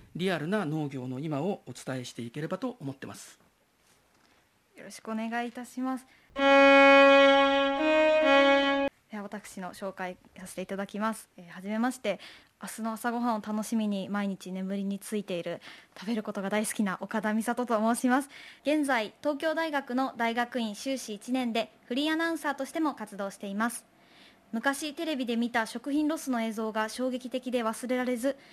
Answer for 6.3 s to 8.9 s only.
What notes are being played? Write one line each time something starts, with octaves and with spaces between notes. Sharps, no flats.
C#4
D#4
C#4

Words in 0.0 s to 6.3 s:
リアルな農業の今をお伝えしていければと思ってます。よろしくお願いいたします